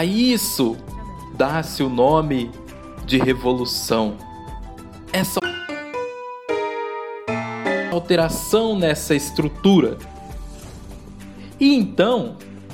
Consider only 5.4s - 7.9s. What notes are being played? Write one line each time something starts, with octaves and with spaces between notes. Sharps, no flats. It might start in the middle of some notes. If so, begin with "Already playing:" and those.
F4 F#6 F7
D4
B4
D#4 G#4 A#4
A#2 A4 E5 D#7
G3 C#4 D#4 G#5 A6 B6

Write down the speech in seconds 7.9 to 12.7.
alteração nessa estrutura. E então,